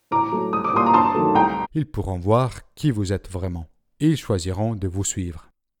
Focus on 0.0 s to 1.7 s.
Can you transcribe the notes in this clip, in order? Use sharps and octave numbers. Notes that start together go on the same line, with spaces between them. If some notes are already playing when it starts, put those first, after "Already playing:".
A2 A#5 D6
F#3 A3
C2 D#6
D6
A#2 G3 A#3 C6 D#6
A#5
G2 A5 C6
D#3 F#3 A3
C2 G5 A#5